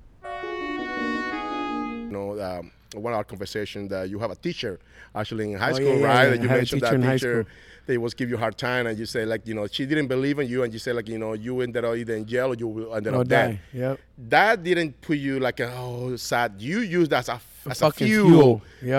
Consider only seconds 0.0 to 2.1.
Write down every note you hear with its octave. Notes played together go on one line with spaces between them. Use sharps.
F#4 D5 F5
F4 G#4
D4 F4
B3 D#4 F#4
A#3 D4
B3 D#4
B3 D#4 G#4
D4 F4
A#3 D4
A#3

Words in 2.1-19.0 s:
know, um, one of our conversation that you have a teacher actually in high Oh, school, yeah, right? yeah. That you mentioned teacher that teacher. They was give you a hard time, and you say like you know she didn't believe in you, and you say like you know you ended up either in jail or you will ended Or up dead. Yep. That didn't put you like oh sad. You used that as a, as a fuel, fuel.